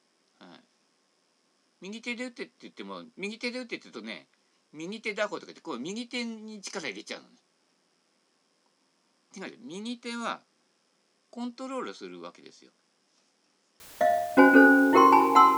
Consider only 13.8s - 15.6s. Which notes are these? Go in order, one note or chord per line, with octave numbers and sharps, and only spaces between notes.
D#5 F5
C#4 F#4 C5 G#5
C#4 A4 C5
E4 F#4 G4 A#4 G5 C6
G#5 A5 B5
F#5 A5 C6 E6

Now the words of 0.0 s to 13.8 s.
はい、右手で打ってって言っても右手で打ってって言うとね右手打法とか言ってこう右手に力入れちゃうのね。違う右手はコントロールするわけですよ。